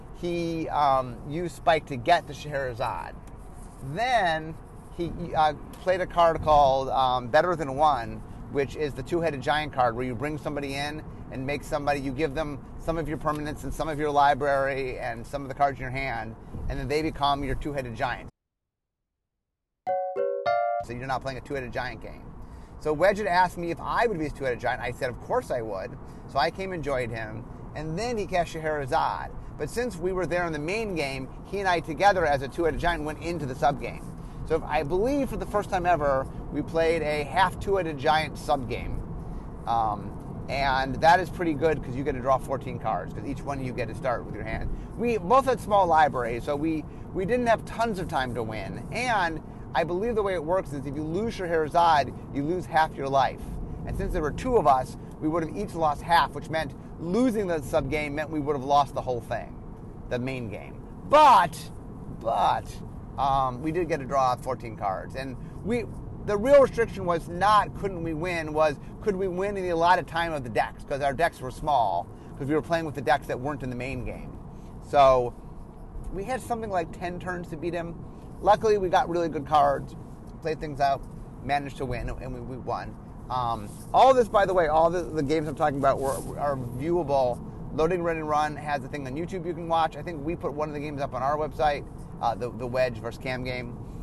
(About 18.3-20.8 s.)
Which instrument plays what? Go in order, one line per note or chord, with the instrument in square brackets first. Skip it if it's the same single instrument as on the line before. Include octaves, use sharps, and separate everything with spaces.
[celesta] C#5 F#5
G4 B4 C#5
[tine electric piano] D5 F5 [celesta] E5